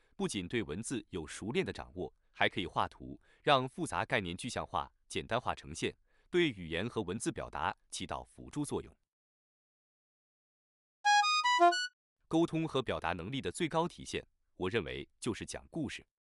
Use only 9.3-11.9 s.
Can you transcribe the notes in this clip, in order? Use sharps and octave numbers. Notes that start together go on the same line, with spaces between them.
G#5
D#6
B5
F4
F#6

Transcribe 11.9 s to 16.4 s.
沟通和表达能力的最高体现，我认为就是讲故事。